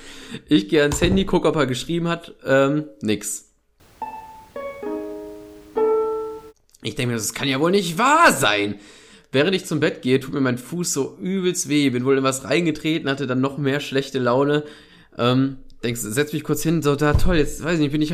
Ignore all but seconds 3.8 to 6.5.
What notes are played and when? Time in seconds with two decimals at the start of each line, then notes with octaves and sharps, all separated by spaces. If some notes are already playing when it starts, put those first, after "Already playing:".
4.02 A5
4.56 C#5
4.82 D#4 G#4
5.75 D#4 A4 A5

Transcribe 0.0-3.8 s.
Ich gehe ans Handy, gucke, ob er geschrieben hat. Ähm, nix.